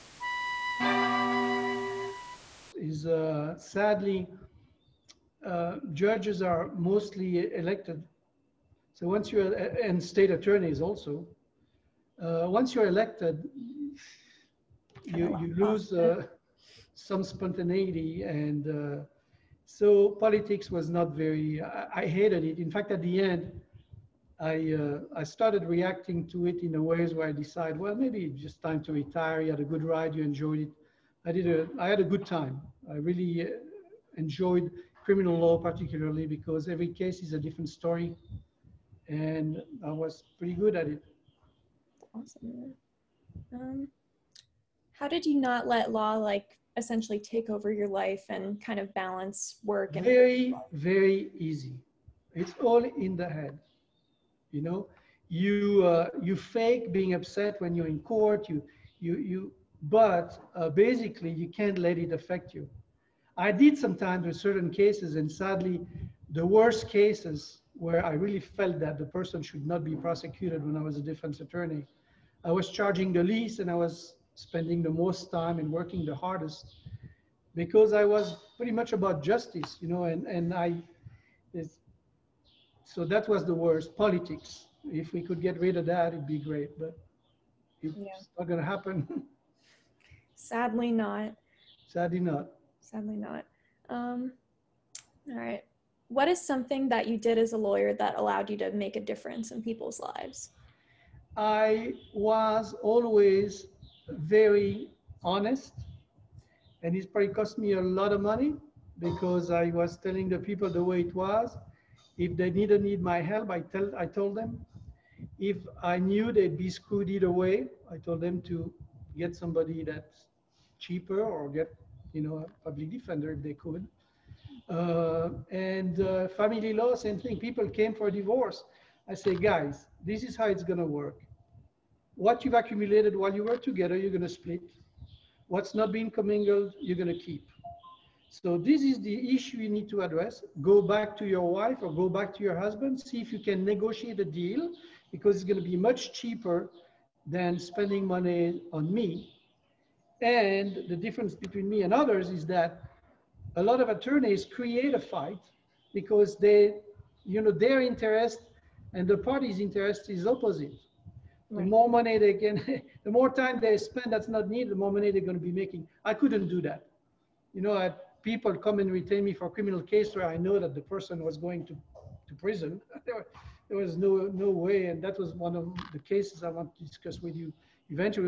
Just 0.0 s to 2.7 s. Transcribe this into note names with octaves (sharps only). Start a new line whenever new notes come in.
B5
A#2 B3 G4 D5